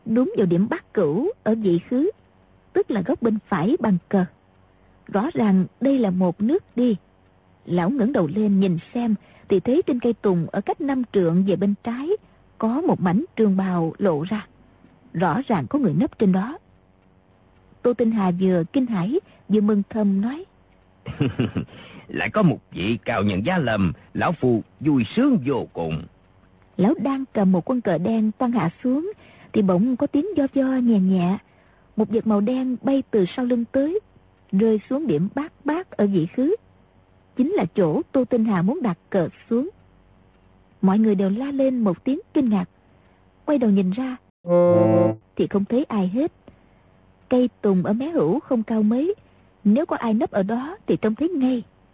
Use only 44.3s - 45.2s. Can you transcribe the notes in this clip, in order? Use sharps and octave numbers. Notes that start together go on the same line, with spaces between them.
F3
A2
F3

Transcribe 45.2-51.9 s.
thì không thấy ai hết. Cây tùng ở mé hữu không cao mấy. Nếu có ai nấp ở đó thì trông thấy ngay.